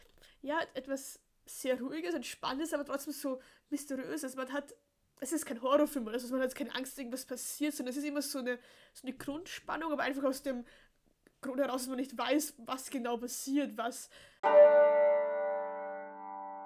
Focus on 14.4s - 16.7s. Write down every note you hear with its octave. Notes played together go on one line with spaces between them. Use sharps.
G3 A3 D4 A#5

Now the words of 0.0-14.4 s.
ja, etwas sehr ruhiges, entspanntes, aber trotzdem so mysteriöses. Man hat, es ist kein Horrorfilm oder so, man hat keine Angst, irgendwas passiert, sondern es ist immer so eine, so eine Grundspannung, aber einfach aus dem Grund heraus, dass man nicht weiß, was genau passiert, was,